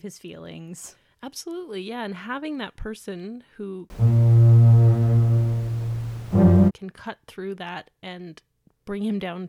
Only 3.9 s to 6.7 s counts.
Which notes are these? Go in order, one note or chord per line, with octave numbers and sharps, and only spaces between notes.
A#2
F#2 F3 G3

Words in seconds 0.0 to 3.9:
his feelings. Absolutely, yeah. And having that person who